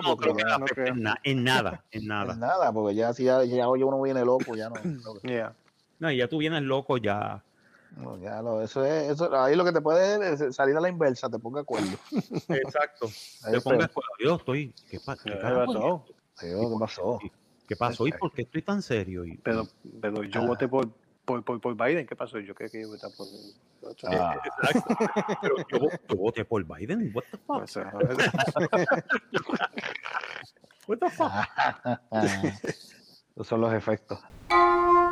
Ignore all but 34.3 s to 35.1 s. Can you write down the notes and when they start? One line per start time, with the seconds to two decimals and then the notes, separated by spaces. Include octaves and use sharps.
34.50 F4 F5 G#5 D#6
34.68 F4
34.86 F4